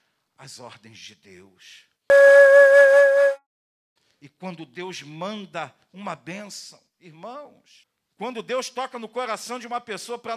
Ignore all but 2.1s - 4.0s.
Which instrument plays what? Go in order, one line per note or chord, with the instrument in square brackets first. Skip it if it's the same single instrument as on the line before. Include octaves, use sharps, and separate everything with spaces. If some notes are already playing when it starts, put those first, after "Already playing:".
Already playing: [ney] C#5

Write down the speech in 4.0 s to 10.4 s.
E quando Deus manda uma bênção, irmãos, quando Deus toca no coração de uma pessoa para